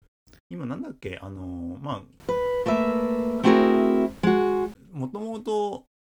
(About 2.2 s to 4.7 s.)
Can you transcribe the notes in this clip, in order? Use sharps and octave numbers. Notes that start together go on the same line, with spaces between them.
B4
A3 A#3 B4 E5
A3 C4 E4 F#4 G#4 A#4
G#3 F#4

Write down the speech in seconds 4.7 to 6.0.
もともと